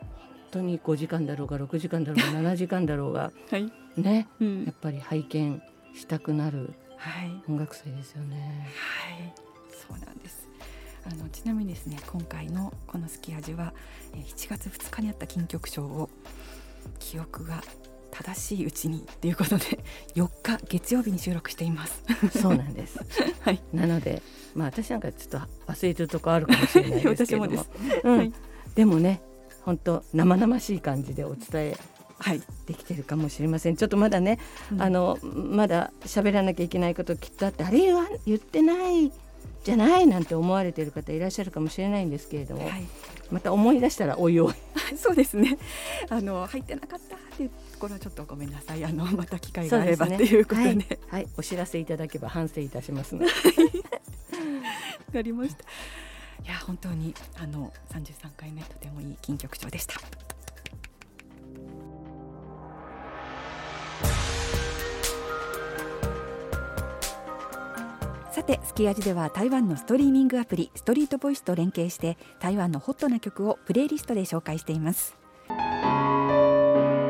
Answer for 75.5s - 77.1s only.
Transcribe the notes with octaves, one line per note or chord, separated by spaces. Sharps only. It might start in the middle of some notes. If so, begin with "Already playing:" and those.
Already playing: G#3 B3 A5
G#5
A5
C#3 G#3 C#4 B5
B5
D5
C#3 G#3 B3